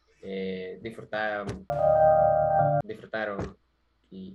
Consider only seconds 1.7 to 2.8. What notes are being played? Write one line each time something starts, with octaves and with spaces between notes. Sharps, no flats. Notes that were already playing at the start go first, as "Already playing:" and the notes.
Already playing: D2 D3 D5 F5
D#5 G5
D#5 G5
D5 F5
G5
D3 D5 F5